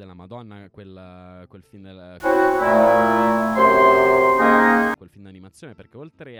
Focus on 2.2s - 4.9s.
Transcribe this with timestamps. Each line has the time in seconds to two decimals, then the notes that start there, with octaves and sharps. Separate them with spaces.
2.23 C4 C#4 E4 F#4
2.60 A#2 A3 E4
3.56 F#2 C3 C5 C6
4.38 D#3 G#3 A#3 C#4 D#4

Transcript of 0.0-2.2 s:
della Madonna quel, quel, film,